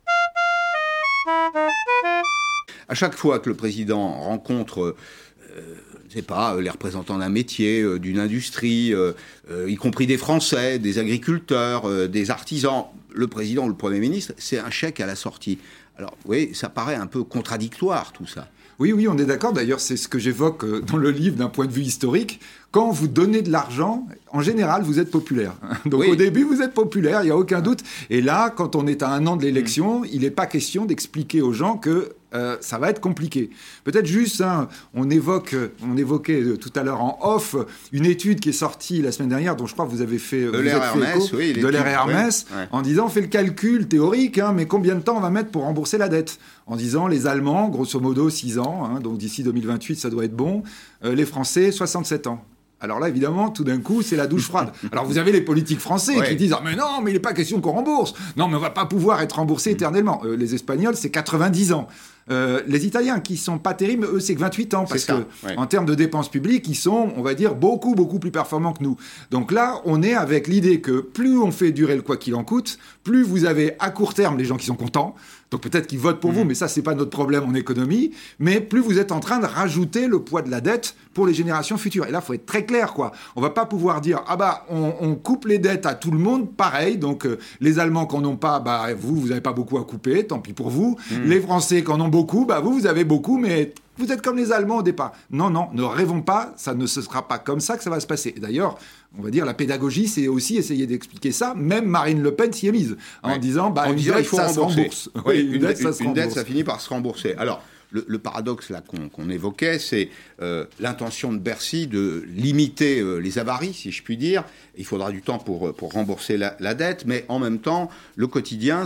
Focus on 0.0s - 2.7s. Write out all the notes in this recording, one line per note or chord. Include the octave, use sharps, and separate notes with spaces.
F5
F5
D#5
C#6
E4
D#4
A5
B4
F4
D6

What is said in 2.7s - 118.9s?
à chaque fois que le président rencontre euh, je sais pas, les représentants d'un métier, euh, d'une industrie, euh, y compris des Français, des agriculteurs, des artisans. Le président ou le Premier ministre, c'est un chèque à la sortie. Alors, oui, ça paraît un peu contradictoire tout ça. Oui, oui, on est d'accord. D'ailleurs, c'est ce que j'évoque euh, dans le livre d'un point de vue historique. Quand vous donnez de l'argent, en général, vous êtes populaire. Donc au début, vous êtes populaire, il n'y a aucun doute. Et là, quand on est à un an de l'élection, mm. il n'est pas question d'expliquer aux gens que euh, ça va être compliqué. Peut-être juste, hein, on, évoque, on évoquait euh, tout à l'heure en off une étude qui est sortie la semaine dernière, dont je crois que vous avez fait, de l'air Hermès, oui, de l'air Hermès, en disant on fait le calcul théorique, hein, mais combien de temps on va mettre pour rembourser la dette? En disant les Allemands, grosso modo 6 ans, hein, donc d'ici 2028 ça doit être bon, euh, les Français 67 ans. Alors là, évidemment, tout d'un coup, c'est la douche froide. Alors vous avez les politiques français qui disent ah, mais non, mais il n'est pas question qu'on rembourse. Non, mais on va pas pouvoir être remboursé éternellement. les Espagnols, c'est 90 ans. Euh, les Italiens, qui sont pas terribles, eux, c'est que 28 ans, parce que en termes de dépenses publiques, ils sont, on va dire, beaucoup, beaucoup plus performants que nous. Donc là, on est avec l'idée que plus on fait durer le quoi qu'il en coûte, plus vous avez à court terme les gens qui sont contents, donc peut-être qu'ils votent pour vous, mm. mais ça, c'est pas notre problème en économie. Mais plus vous êtes en train de rajouter le poids de la dette pour les générations futures. Et là, faut être très clair, quoi. On va pas pouvoir dire ah bah on, coupe les dettes à tout le monde, pareil. Donc euh, les Allemands qui en ont pas, bah vous, vous n'avez pas beaucoup à couper, tant pis pour vous. Mm. Les Français qui en ont beaucoup, bah vous, vous avez beaucoup, mais vous êtes comme les Allemands au départ. Non, non, ne rêvons pas, ça ne se sera pas comme ça que ça va se passer. D'ailleurs, on va dire la pédagogie, c'est aussi essayer d'expliquer ça. Même Marine Le Pen s'y est mise en disant, bah, une dette, ça se rembourse. une, dette, ça. Une dette, ça finit par se rembourser. Alors, le, paradoxe qu'on évoquait, c'est euh, l'intention de Bercy de limiter euh, les avaries, si je puis dire. Il faudra du temps pour, pour rembourser la, dette, mais en même temps, le quotidien,